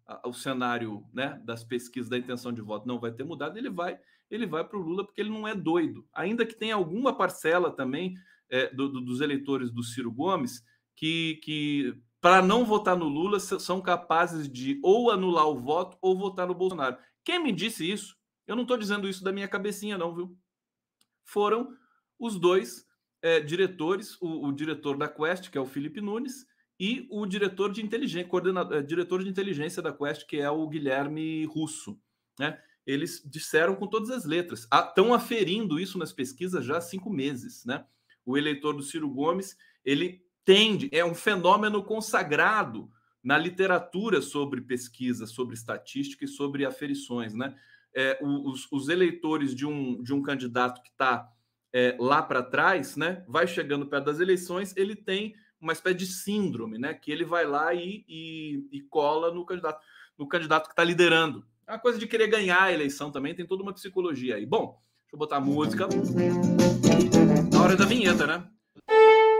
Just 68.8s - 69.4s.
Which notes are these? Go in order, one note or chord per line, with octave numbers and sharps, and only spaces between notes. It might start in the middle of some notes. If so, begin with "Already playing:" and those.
A4